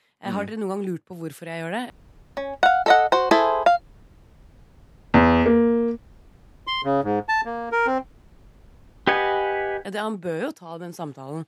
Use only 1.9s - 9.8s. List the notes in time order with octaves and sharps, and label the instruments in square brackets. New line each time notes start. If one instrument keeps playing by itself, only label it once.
[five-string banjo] C#4
F5 F#5
A4 D#5 F#5
F#4 C5
E4 G#4 A4 C5
F5
[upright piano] E2
A#3
[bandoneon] C6
C#3
G#2
A5
A#3
A#4
C4
[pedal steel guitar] G4 B4 D#5 F#5 G#5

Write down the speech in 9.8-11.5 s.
det? Han bør jo ta den samtalen.